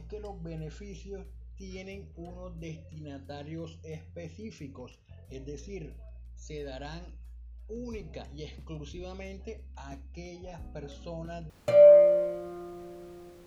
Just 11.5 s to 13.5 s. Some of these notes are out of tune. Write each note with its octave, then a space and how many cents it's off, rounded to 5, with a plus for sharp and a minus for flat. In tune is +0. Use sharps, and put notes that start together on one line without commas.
F3 +0 D5 +0